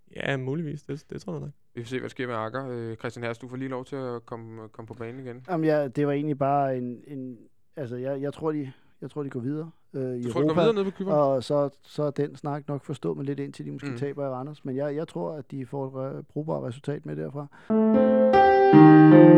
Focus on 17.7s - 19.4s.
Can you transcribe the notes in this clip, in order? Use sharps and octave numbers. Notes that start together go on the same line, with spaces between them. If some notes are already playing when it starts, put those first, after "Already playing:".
Already playing: A3
C4
G4
D#3
F3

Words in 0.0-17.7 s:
ja, muligvis, det, det tror jeg nok. Vi får se, hvad der sker med Akker. Øh, Christian Herst, du får lige lov til at komme, komme på banen igen. Jamen, ja, det var egentlig bare en... en altså, jeg, jeg, tror, de, jeg tror, de går videre øh, i Europa. videre ned på Kypern? Og så, så er den snak nok forstået lidt indtil de måske Mm. taber i Randers. Men jeg, jeg tror, at de får et brugbart resultat med derfra.